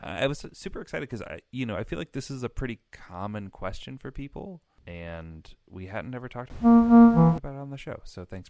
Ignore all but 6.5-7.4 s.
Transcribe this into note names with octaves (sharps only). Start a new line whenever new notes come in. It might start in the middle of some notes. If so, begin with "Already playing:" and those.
A#3
A#3
E3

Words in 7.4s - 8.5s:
about it on the show. So thanks,